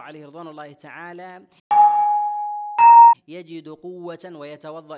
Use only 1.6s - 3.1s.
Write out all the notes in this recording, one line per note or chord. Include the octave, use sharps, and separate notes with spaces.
G#5
A#5